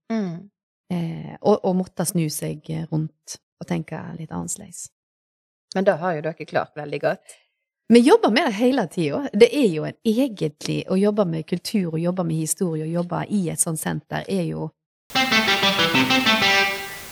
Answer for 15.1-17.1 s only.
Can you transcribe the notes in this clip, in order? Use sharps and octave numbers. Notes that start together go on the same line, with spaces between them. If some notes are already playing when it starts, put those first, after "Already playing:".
C4
A3
G3
G3
E3
C3
C4
A3
G3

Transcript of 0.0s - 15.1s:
Mm. Eh, og, og måtte snu seg rundt og tenke litt annerledes. Men det har jo dere klart veldig godt. Vi jobber med det hele tida. Det er jo en egentlig Å jobbe med kultur og jobbe med historie og jobbe i et sånt senter er jo